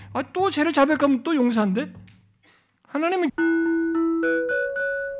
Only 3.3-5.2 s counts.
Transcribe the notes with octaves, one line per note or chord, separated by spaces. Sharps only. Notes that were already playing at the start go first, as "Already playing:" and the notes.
E4 F#6
E4
E4 E6
B4 F#6
C#5 F#6
C#5 F#6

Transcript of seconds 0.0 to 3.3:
아, 또 죄를 자백하면 또 용서한대? 하나님은